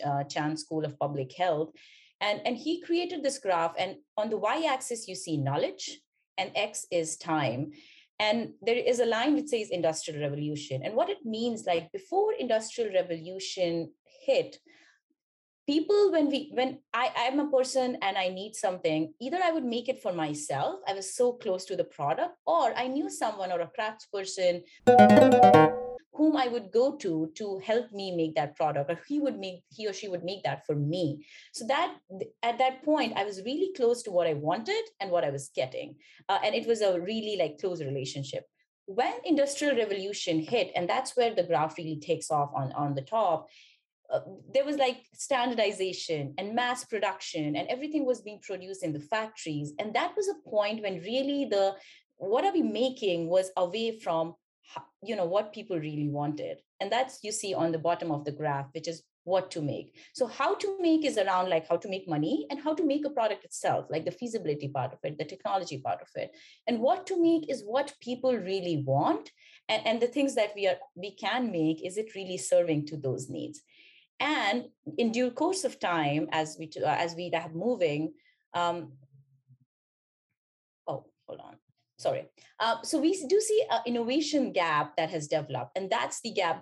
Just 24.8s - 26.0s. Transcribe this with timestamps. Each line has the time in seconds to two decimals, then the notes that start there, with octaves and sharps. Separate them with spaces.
24.87 B3
24.99 G#3
25.09 G#3
25.16 D4
25.21 C4
25.32 B3
25.43 G3
25.54 D#3